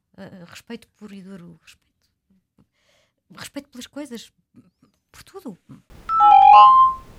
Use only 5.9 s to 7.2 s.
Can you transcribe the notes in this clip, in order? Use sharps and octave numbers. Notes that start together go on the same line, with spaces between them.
E6
G#5
G5
G#5
C6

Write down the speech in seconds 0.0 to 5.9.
Uh, uh, respeito puro e duro. Respeito. Respeito pelas coisas. Por tudo.